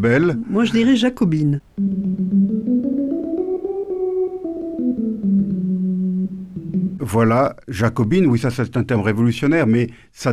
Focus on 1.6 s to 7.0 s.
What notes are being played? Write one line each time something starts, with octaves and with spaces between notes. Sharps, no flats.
G3
F#3
F#3
F#3
G3
A3
B3
C#4
C#4
E4
E4
F#4
G4
F#4
E4
E4
B3
A3
G3
E3
F#3
E3
F#3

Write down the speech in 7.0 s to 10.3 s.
Voilà, jacobine, oui ça c'est un terme révolutionnaire, mais ça